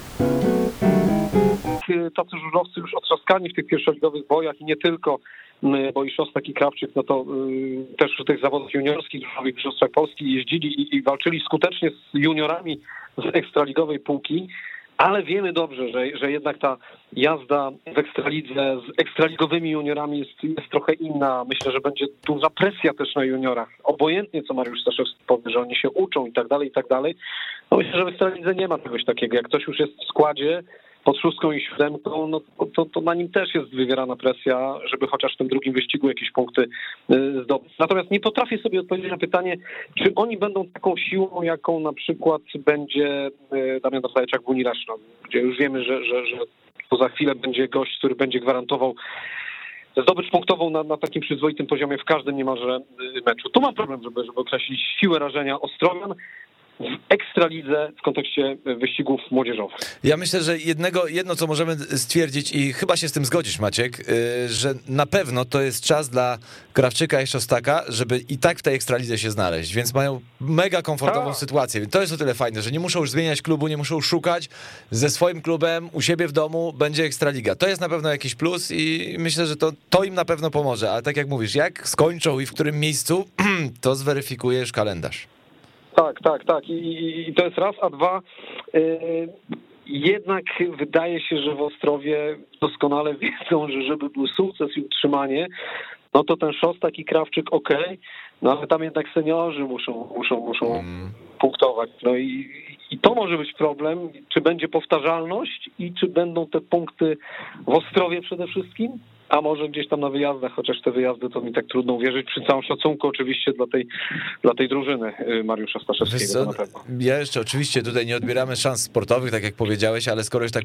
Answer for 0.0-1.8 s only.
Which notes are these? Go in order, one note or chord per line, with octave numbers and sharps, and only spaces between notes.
C#3 B3 C#4 E4 F4
F#3 A3 B3 C4 F4 F#4
D3 D#3 F#3 G3 A3
D#3 G#3 E4
D2 C#3 F#3 G3 G#4
B2 D#4 G5